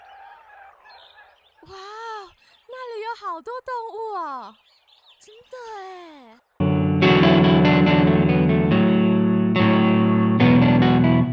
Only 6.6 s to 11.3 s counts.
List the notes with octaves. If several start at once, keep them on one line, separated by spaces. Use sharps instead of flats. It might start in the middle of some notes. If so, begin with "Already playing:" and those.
Already playing: F#2 D3 F#3
E2 D3 F#3 F#4
E4
E4
D4
E2 D3 F#3 D4
A3
B3
A3
A2 F#3
A2 F#3
E2 B2 F#3 B3
D4
F#4
E4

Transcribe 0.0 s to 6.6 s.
哇，那里有好多动物哦！真的哎，